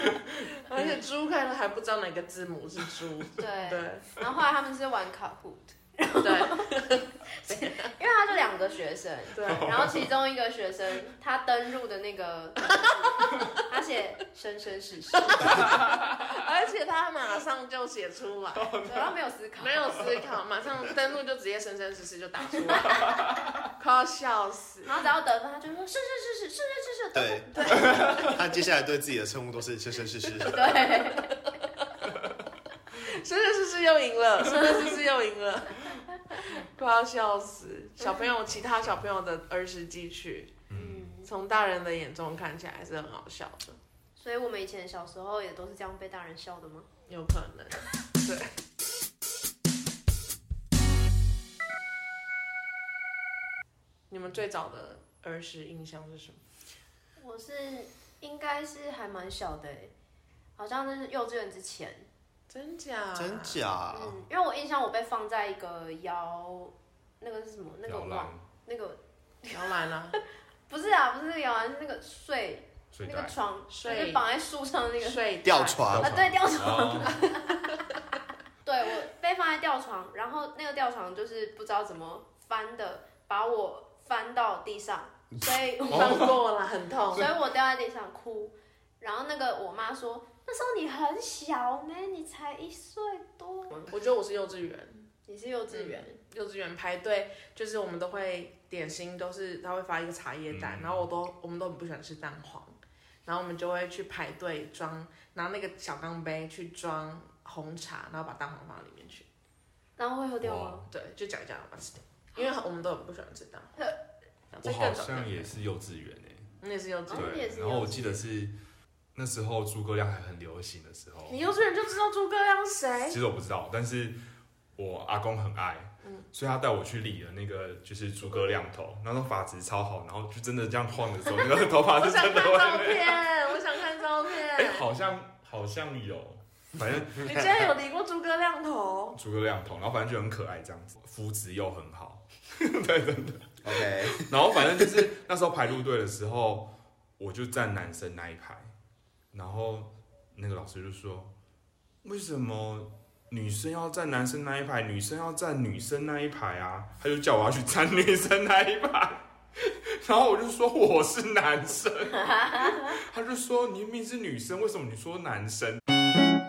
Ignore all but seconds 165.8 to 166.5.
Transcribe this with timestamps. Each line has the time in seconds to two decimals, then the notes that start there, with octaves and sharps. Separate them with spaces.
165.89 C#3 F#5
166.15 F3 G#3 C#4 E4